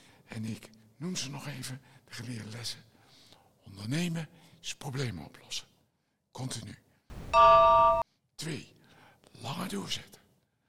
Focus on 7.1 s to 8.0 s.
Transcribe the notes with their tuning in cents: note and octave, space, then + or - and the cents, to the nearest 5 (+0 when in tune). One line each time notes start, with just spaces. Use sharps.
E5 +10 A#5 +0 D6 +0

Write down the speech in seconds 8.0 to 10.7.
Twee, langer doorzetten.